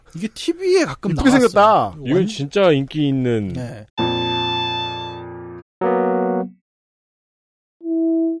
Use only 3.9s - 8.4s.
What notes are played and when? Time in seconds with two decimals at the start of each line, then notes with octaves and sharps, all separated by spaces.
3.98 F2 A#2 F3 A5
5.81 F#3 A#3 B3
7.83 E4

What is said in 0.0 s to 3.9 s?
이게 TV에 가끔 이쁘게 나왔어요. 생겼다. 이건 진짜 인기 있는. 네.